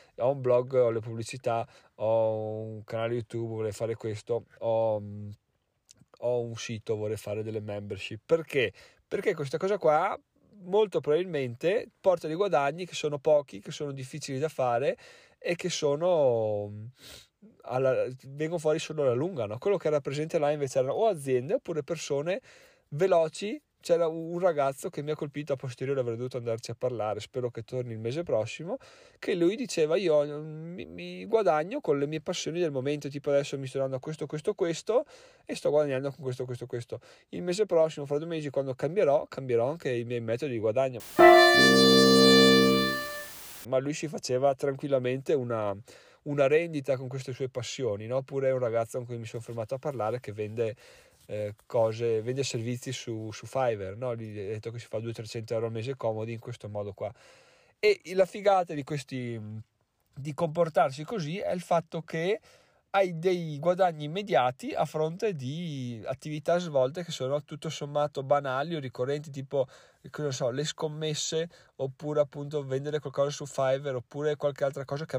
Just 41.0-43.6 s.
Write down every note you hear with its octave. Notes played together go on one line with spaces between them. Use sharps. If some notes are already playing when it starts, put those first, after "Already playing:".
F4 D5 E5
C2